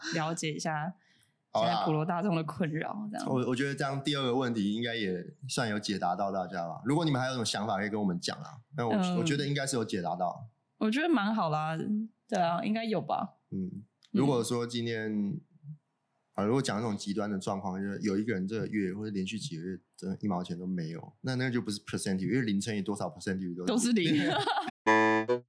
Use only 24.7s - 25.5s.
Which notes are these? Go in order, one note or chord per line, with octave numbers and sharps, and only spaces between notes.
A2
B2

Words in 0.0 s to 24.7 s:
了解一下现在普罗大众的困扰，这样。我我觉得这样第二个问题应该也算有解答到大家吧。如果你们还有什么想法，可以跟我们讲啊。那我、嗯我觉得应该是有解答到。我觉得蛮好啦，对啊，应该有吧。嗯，如果说今天 啊，如果讲那种极端的状况，就是有一个人这个月或者连续几个月真的一毛钱都没有，那那个就不是 percentage，因为零乘以多少 percentage 都都是零。